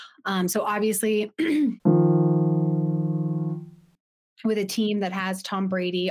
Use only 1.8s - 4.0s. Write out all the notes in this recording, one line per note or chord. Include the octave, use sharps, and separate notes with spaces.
D#3 F3